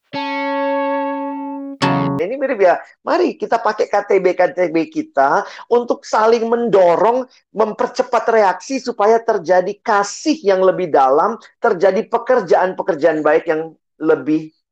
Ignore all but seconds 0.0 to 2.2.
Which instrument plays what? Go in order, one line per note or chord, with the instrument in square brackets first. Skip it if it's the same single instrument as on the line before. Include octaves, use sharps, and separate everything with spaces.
[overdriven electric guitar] C#4 [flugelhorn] C#5 [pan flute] A5
[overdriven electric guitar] E2 [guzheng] C#3 F#3 A5 [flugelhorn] A3